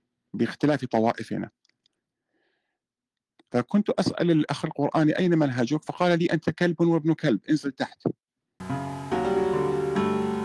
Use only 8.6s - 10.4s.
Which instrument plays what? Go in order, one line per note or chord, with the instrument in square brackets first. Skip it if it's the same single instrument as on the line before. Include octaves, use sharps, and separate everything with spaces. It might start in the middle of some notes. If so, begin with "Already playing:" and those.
Already playing: [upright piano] F#2 B2
C#3
[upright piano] D#2 [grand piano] F#3
[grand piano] G3
F#3
[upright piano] D3
[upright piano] G2 [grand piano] A3